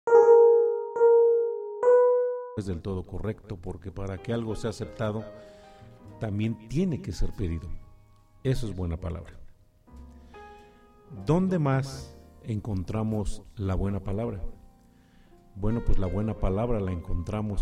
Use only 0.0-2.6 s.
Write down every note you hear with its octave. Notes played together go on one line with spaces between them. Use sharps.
A#4
G#4
A#4
A#4
B4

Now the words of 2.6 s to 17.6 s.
es del todo correcto, porque para que algo sea aceptado también tiene que ser pedido. Eso es buena palabra. ¿Dónde más encontramos la buena palabra? Bueno, pues la buena palabra la encontramos